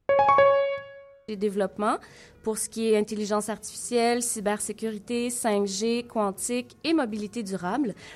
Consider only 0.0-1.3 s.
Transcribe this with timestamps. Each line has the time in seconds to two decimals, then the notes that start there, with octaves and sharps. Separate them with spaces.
0.09 C#5
0.19 G#5
0.29 C#6
0.38 C#5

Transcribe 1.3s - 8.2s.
et développement pour ce qui est intelligence artificielle, cybersécurité, 5G, quantique et mobilité durable,